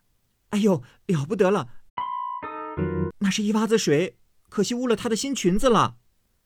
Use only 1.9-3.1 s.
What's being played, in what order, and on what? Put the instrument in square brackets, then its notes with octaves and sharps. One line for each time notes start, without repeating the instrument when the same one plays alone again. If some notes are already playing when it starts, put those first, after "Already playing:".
[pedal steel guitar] B5 C6
D#4 A4 D#6
[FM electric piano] F2 D#3 F#3 [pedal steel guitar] F4 A#4 B4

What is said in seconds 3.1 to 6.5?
那是一洼子水，可惜污了他的新裙子了。”